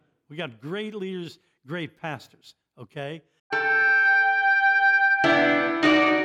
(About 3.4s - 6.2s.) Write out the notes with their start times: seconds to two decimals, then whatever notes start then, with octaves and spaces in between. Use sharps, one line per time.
3.52 A4 G5
5.24 B3 D4 E4
5.83 D#4 F#4 D5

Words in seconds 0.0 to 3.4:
We got great leaders, great pastors, okay?